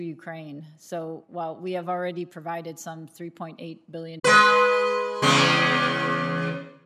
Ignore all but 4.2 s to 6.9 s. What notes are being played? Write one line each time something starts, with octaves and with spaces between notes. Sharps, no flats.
G#3 B4
E2 C#3 G#3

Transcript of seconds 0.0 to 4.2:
Ukraine. So while we have already provided some $3.8 billion